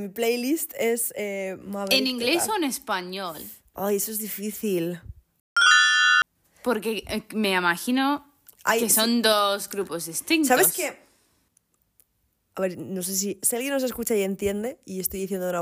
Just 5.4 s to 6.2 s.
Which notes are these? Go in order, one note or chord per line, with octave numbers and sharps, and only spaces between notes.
D#6 F6 F#6 A6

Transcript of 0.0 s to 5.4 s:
Mi playlist es eh, Maverick. ¿En inglés total. o en español? Ay, eso es difícil.